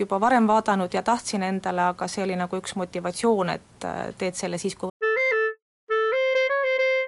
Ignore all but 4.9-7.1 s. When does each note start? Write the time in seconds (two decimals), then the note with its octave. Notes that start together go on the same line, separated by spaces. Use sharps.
5.02 A4
5.17 C5
5.32 A4
5.90 A4
6.12 C5
6.35 C5
6.49 C#5
6.64 C5
6.79 C5